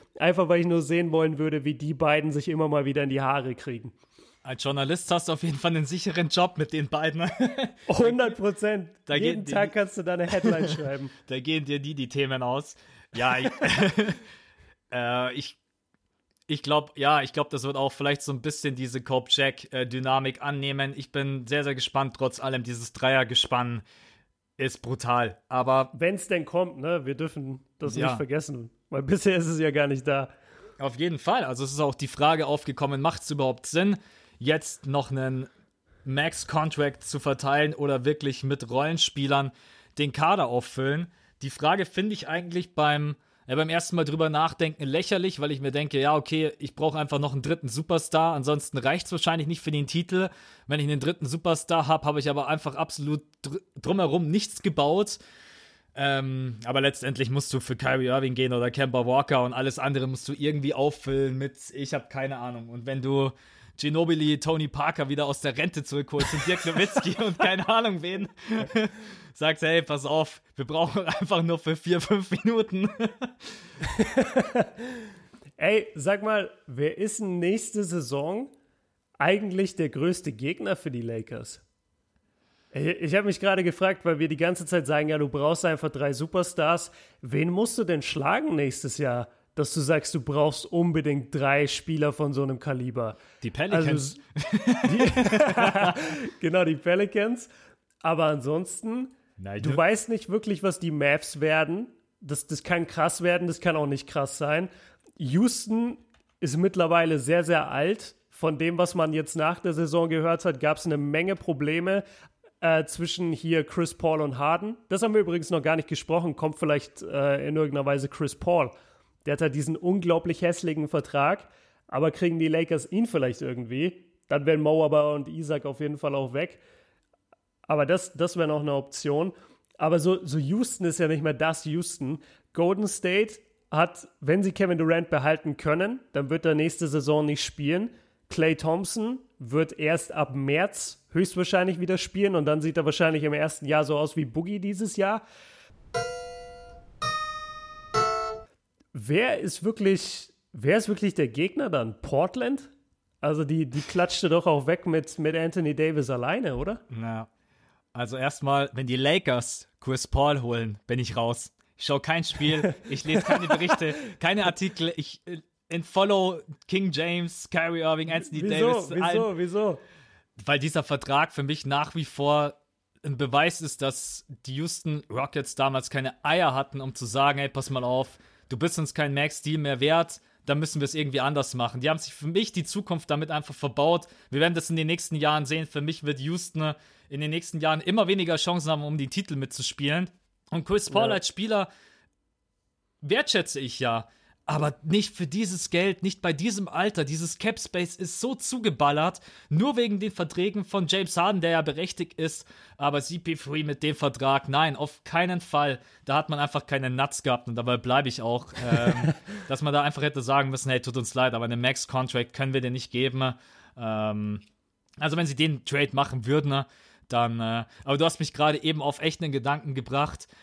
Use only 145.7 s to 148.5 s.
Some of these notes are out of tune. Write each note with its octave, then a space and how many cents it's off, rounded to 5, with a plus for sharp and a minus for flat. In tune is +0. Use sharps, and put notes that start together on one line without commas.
B4 +0 F5 +0
D#5 -20 D#6 +0
F#4 -40 A4 +0 E5 +0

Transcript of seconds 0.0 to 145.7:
einfach weil ich nur sehen wollen würde, wie die beiden sich immer mal wieder in die Haare kriegen. Als Journalist hast du auf jeden Fall einen sicheren Job mit den beiden. 100 Prozent. Jeden Tag die, kannst du deine Headline schreiben. Da gehen dir die die Themen aus. Ja, ich, äh, ich ich glaube, ja, ich glaube, das wird auch vielleicht so ein bisschen diese Cope-Jack-Dynamik annehmen. Ich bin sehr, sehr gespannt, trotz allem. Dieses Dreiergespann ist brutal. Aber. Wenn es denn kommt, ne? Wir dürfen das ja. nicht vergessen. Weil bisher ist es ja gar nicht da. Auf jeden Fall. Also es ist auch die Frage aufgekommen, macht es überhaupt Sinn, jetzt noch einen Max-Contract zu verteilen oder wirklich mit Rollenspielern den Kader auffüllen? Die Frage finde ich eigentlich beim ja, beim ersten Mal drüber nachdenken lächerlich, weil ich mir denke, ja, okay, ich brauche einfach noch einen dritten Superstar, ansonsten reicht es wahrscheinlich nicht für den Titel. Wenn ich einen dritten Superstar habe, habe ich aber einfach absolut dr drumherum nichts gebaut. Ähm, aber letztendlich musst du für Kyrie Irving gehen oder Kemba Walker und alles andere musst du irgendwie auffüllen mit, ich habe keine Ahnung. Und wenn du Ginobili, Tony Parker wieder aus der Rente zurückholst und Dirk Nowitzki und keine Ahnung wen, sagst, hey, pass auf, wir brauchen einfach nur für vier, fünf Minuten. Ey, sag mal, wer ist nächste Saison eigentlich der größte Gegner für die Lakers? Ich habe mich gerade gefragt, weil wir die ganze Zeit sagen, ja, du brauchst einfach drei Superstars. Wen musst du denn schlagen nächstes Jahr, dass du sagst, du brauchst unbedingt drei Spieler von so einem Kaliber? Die Pelicans. Also, die, genau, die Pelicans. Aber ansonsten, Nein, du weißt nicht wirklich, was die Mavs werden. Das, das kann krass werden, das kann auch nicht krass sein. Houston ist mittlerweile sehr, sehr alt. Von dem, was man jetzt nach der Saison gehört hat, gab es eine Menge Probleme äh, zwischen hier Chris Paul und Harden. Das haben wir übrigens noch gar nicht gesprochen. Kommt vielleicht äh, in irgendeiner Weise Chris Paul. Der hat halt diesen unglaublich hässlichen Vertrag. Aber kriegen die Lakers ihn vielleicht irgendwie? Dann wären Mauerbauer und Isaac auf jeden Fall auch weg. Aber das, das wäre noch eine Option. Aber so, so Houston ist ja nicht mehr das Houston. Golden State hat, wenn sie Kevin Durant behalten können, dann wird er nächste Saison nicht spielen. Clay Thompson wird erst ab März höchstwahrscheinlich wieder spielen und dann sieht er wahrscheinlich im ersten Jahr so aus wie Boogie dieses Jahr.